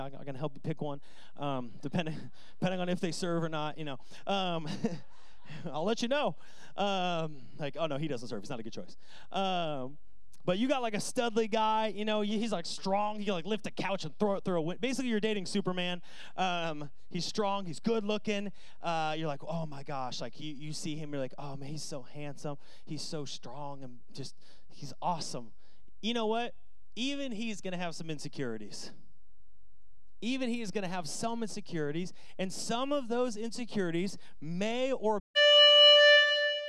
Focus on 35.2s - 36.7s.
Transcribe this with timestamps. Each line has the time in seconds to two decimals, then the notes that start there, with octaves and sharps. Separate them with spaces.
35.35 D5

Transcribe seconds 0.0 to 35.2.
I, I can help you pick one, um, depending depending on if they serve or not. You know, um, I'll let you know. Um, like, oh no, he doesn't serve. He's not a good choice. Um, but you got like a studly guy, you know, he's like strong. He can like lift a couch and throw it through a window. Basically, you're dating Superman. Um, he's strong, he's good looking. Uh, you're like, oh my gosh, like you, you see him, you're like, oh man, he's so handsome. He's so strong and just, he's awesome. You know what? Even he's going to have some insecurities. Even he is going to have some insecurities, and some of those insecurities may or